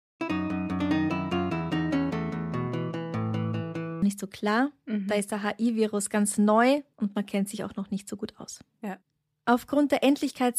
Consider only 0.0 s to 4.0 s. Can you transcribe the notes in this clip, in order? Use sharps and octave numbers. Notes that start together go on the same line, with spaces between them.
E4
F#2 D#4
F#2
F#2
D4
D#3 D#4
F#2 E4
F#2 F4
E2 E4
E2 D#4
E2 C#4
E2 A3
E2
B2
E3
E3
A2
E3
E3
E3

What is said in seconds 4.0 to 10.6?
nicht so klar. Mhm. Da ist der HIV-Virus ganz neu und man kennt sich auch noch nicht so gut aus. Ja. Aufgrund der Endlichkeit